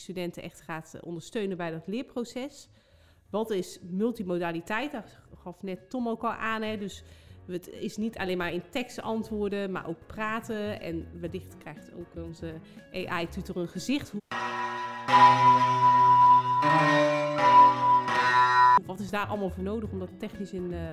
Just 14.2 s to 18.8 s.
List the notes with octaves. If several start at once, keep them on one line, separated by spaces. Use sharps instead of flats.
A#2
B2
D3
D#3
D3
B2
A#2
B2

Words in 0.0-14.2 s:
studenten echt gaat eh, ondersteunen bij dat leerproces? Wat is multimodaliteit? Daar gaf net Tom ook al aan. Hè? Dus het is niet alleen maar in tekst antwoorden, maar ook praten. En wellicht krijgt ook onze AI-tutor een gezicht.